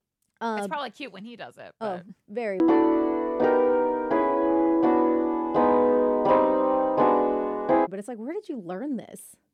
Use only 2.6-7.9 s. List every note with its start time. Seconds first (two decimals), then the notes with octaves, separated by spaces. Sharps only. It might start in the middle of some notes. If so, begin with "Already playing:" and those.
Already playing: B3 E4
2.68 D4 F#4 A4 D5
3.40 B3 D#4 G4 A#4
4.11 C#4 E4 G#4 B4
4.83 B3 D4 F#4
5.54 G#3 B3 D#4
6.25 G3 C4 D#4
6.97 G#3 B3 D4 F#4
7.69 C4 E4 G#4